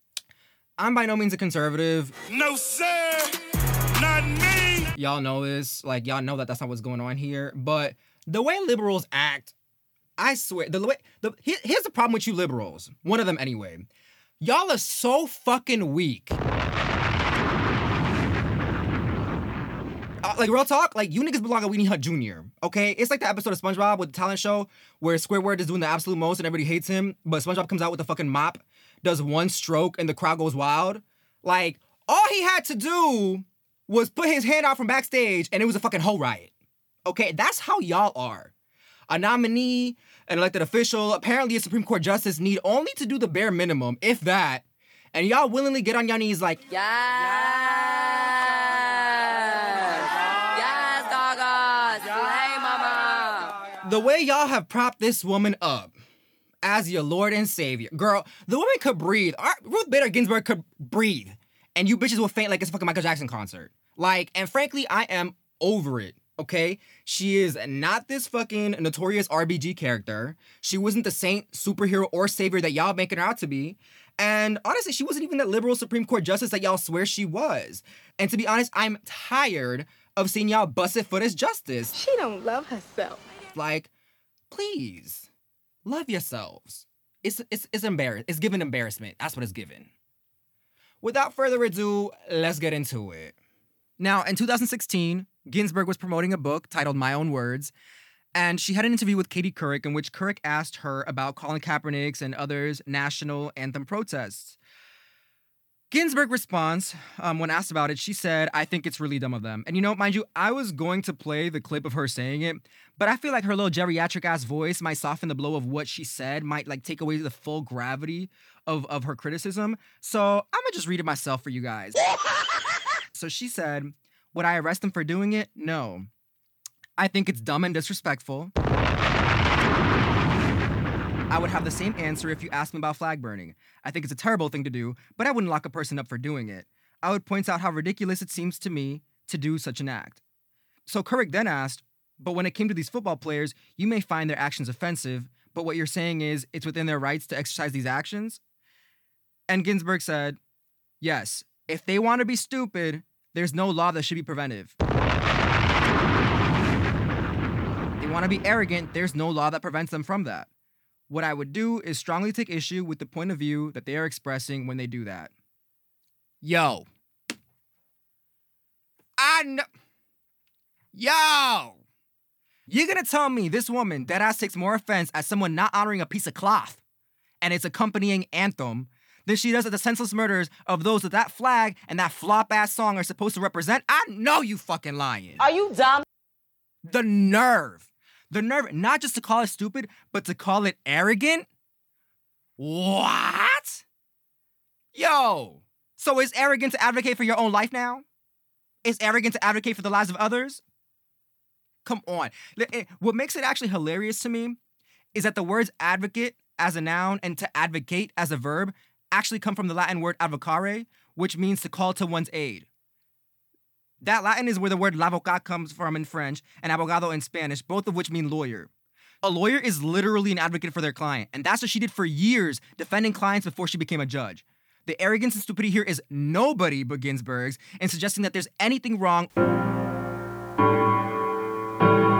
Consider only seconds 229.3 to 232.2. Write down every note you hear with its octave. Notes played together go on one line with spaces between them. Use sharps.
A#1 A#2 G3 C4
A2 G3 D4 G4
A2 E3 G3